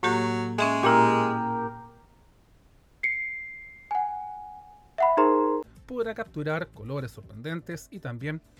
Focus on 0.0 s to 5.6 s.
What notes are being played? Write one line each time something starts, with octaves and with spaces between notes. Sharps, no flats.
A2 F#3 A#3 G4
G#3 C#4 G#4 E5
A#2 A#3 E4 G4 A#4
C7 C#7
F#5 G#5
E5 F#5 B5
D#4 G#4 A#4 C5 A#5 C6